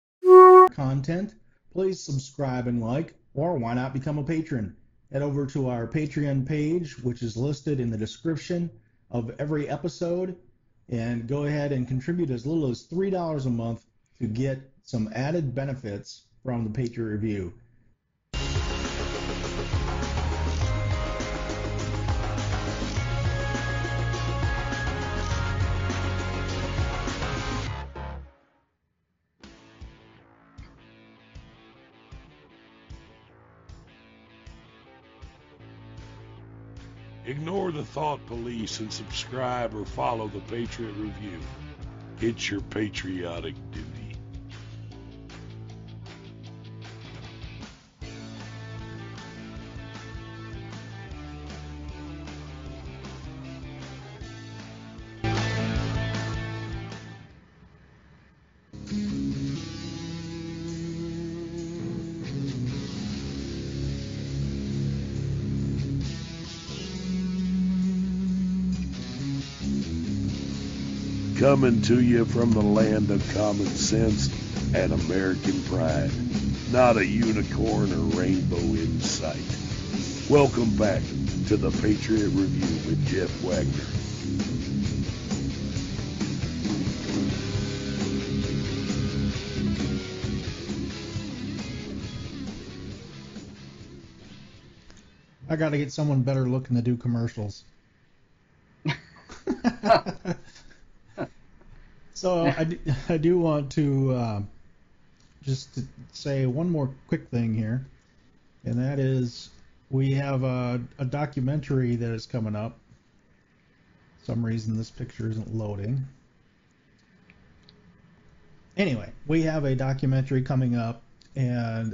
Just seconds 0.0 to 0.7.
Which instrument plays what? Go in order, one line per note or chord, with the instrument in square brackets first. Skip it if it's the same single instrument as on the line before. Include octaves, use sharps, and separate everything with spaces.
[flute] F#4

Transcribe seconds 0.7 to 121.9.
content. Please subscribe and like, or why not become a patron? Head over to our Patreon page, which is listed in the description of every episode and go ahead and contribute as little as $3 a month to get some added benefits from the Patriot Review. Ignore the thought police and subscribe or follow the Patriot Review. It's your patriotic duty. Coming to you from the land of common sense and American pride. Not a unicorn or rainbow in sight. Welcome back to the Patriot Review with Jeff Wagner. I got to get someone better looking to do commercials. so I do, I do want to uh, just to say one more quick thing here, and that is we have a, a documentary that is coming up. some reason this picture isn't loading. Anyway, we have a documentary coming up, and